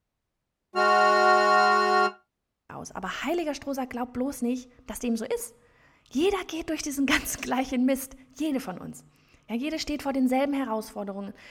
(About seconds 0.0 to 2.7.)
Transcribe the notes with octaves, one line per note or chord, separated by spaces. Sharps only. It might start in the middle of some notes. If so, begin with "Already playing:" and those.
G#3 F#4 F6